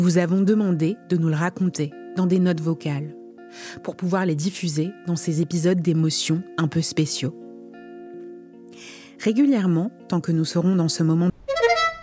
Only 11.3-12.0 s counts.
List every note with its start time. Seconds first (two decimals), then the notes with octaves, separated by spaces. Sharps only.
11.48 C#5
11.54 E5
11.61 A#4
11.67 F5
11.74 E5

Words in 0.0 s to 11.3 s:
vous avons demandé de nous le raconter dans des notes vocales, pour pouvoir les diffuser dans ces épisodes d'émotions un peu spéciaux. Régulièrement, tant que nous serons dans ce moment